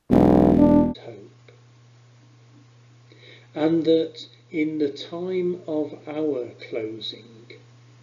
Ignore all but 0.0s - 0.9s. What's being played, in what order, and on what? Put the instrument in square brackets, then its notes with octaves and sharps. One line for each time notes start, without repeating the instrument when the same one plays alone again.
[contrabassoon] E1 [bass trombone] B1
[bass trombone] D4